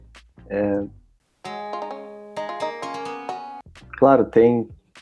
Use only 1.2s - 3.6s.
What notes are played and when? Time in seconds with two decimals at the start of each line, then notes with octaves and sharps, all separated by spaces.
1.44 F#3 G#3
1.73 F4
1.82 D#4
1.91 C#4
2.36 G#3 D#4
2.49 F4
2.60 A#3 D#4
2.82 C#4 F4
2.94 A#3
3.05 B3
3.29 C#4 F#4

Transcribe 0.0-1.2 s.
É,